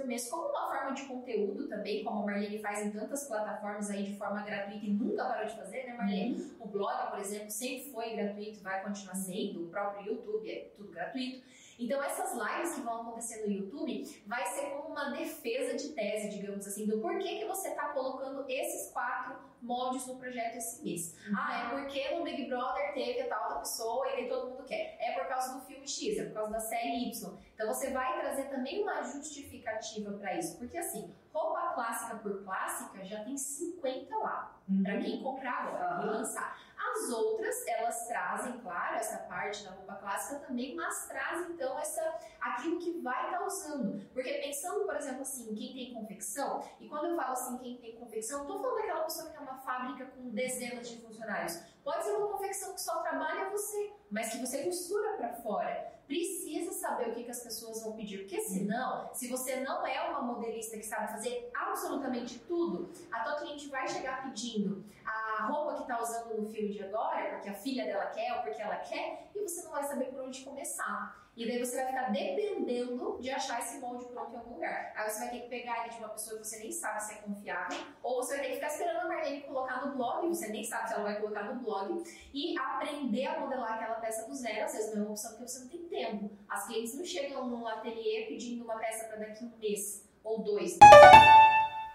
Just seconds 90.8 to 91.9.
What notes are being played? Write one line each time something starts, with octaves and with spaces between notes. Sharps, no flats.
G#5
D5
F#5
A5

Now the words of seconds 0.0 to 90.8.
mês, como uma forma de conteúdo também, como a Marlene faz em tantas plataformas aí de forma gratuita e nunca parou de fazer, né, Marlene? Uhum. O blog, por exemplo, sempre foi gratuito, vai continuar sendo, o próprio YouTube é tudo gratuito. Então, essas lives que vão acontecer no YouTube vai ser como uma defesa de tese, digamos assim, do porquê que você está colocando esses quatro moldes no projeto esse mês. Uhum. Ah, é porque no Big Brother teve a tal outra pessoa e daí todo mundo quer. É por causa do filme X, é por causa da série Y. Então, você vai trazer também uma justificativa para isso. Porque, assim, roupa clássica por clássica já tem 50 lá, uhum. para quem comprar agora uhum. e lançar. As outras, elas trazem, claro, essa parte da roupa clássica também, mas trazem então essa aquilo que vai estar tá usando. Porque pensando, por exemplo, assim, quem tem confecção, e quando eu falo assim, quem tem confecção, não tô falando daquela pessoa que tem uma fábrica com dezenas de funcionários. Pode ser uma confecção que só trabalha você, mas que você costura para fora. Precisa saber o que, que as pessoas vão pedir, porque senão, se você não é uma modelista que sabe fazer absolutamente tudo, a tua cliente vai chegar pedindo a roupa que está usando no filme de agora, porque a filha dela quer ou porque ela quer, e você não vai saber por onde começar. E daí você vai ficar dependendo de achar esse molde pronto em algum lugar. Aí você vai ter que pegar ele de uma pessoa que você nem sabe se é confiável, ou você vai ter que ficar esperando a Marlene colocar no blog, você nem sabe se ela vai colocar no blog, e aprender a modelar aquela peça do zero. Às vezes não é uma opção porque você não tem tempo. As clientes não chegam no ateliê pedindo uma peça para daqui um mês ou dois.